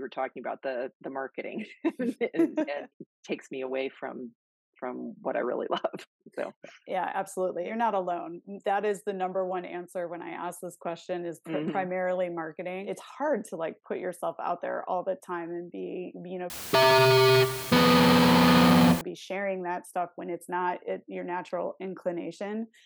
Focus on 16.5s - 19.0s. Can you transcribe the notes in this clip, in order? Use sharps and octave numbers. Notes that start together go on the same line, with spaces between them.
G4 E5
F2 B3